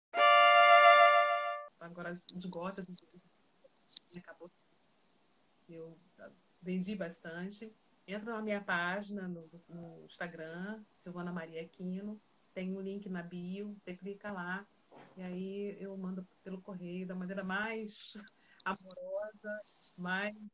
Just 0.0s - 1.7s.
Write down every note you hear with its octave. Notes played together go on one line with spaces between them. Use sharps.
D5 F5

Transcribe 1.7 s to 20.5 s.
Agora, de gotas, acabou. Eu vendi bastante. Entra na minha página no, no Instagram, Silvana Maria Aquino, tem um link na bio, você clica lá, e aí eu mando pelo correio da maneira mais amorosa, mais